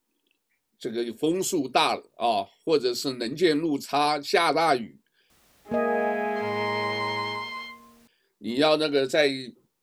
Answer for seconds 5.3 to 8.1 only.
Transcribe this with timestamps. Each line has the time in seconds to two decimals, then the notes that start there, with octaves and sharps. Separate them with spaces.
5.71 G#3 A#3 D#5 E5 G#5
6.42 A2 A#5 C6